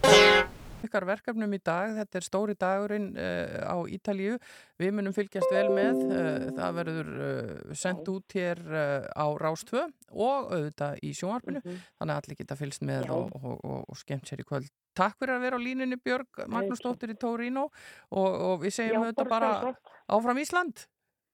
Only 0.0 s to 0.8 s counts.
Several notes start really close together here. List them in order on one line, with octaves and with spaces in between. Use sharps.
C4 G#3 F#3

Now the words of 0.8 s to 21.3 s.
ykkar verkefnum í dag. Þetta er stóri dagurinn uh, á Ítalíu. Við munum fylgjast vel með. Uh, það verður uh, sendt út hér uh, á Rástvö og auðvitað í sjónvarpinu. Þannig að allir geta fylgst með og, og, og, og skemmt sér í kvöld. Takk fyrir að vera á línunni Björg Magnúsdóttir í Torino og, og við segjum Já, auðvitað bara áfram Ísland.